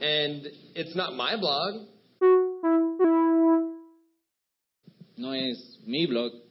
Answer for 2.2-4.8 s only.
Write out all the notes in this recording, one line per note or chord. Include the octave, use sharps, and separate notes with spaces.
F#4
E4
F#4
E4